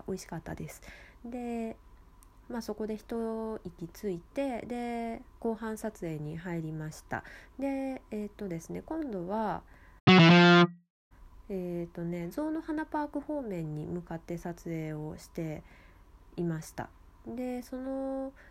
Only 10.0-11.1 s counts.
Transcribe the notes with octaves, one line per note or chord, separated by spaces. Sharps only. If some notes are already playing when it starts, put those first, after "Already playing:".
F#3
E3
F3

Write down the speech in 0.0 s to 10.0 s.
美味しかったです。でまあ、そこで一息ついてで後半撮影に入りました。でえっ、とですね今度は